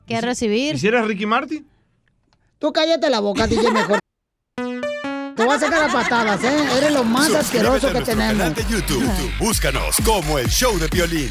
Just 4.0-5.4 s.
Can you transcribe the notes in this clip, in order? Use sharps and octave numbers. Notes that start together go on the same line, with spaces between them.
B3
D5
C#4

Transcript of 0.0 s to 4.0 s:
¿Qué recibir? ¿Quisieras Ricky Martin? Tú cállate la boca, DJ, mejor.